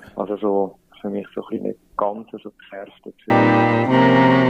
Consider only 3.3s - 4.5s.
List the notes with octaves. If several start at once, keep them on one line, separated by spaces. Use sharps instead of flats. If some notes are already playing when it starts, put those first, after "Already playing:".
Already playing: A#2 G3 C4 D#4 G4 B4
C3 F3 A#3 C#4 F#4 A#4